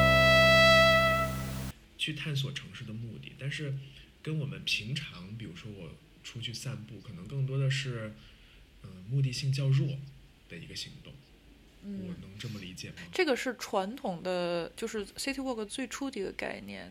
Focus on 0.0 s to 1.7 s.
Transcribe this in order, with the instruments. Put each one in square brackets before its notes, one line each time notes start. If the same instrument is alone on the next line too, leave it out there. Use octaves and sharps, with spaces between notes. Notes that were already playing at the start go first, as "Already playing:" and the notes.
Already playing: [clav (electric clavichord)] C2 [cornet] E5